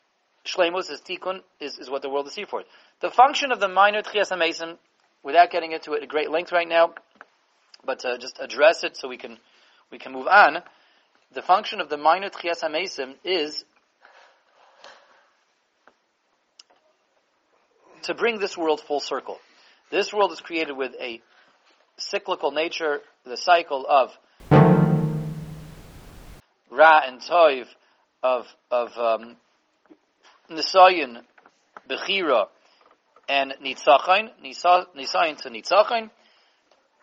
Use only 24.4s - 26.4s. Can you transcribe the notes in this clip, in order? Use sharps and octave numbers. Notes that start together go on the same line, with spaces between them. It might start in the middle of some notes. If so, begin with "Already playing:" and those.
D3 D#3 F3 F#3 A3